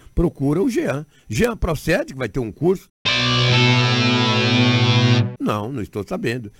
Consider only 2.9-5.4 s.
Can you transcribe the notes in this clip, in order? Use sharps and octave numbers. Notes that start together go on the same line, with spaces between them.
B2 C5 D5
A2 A4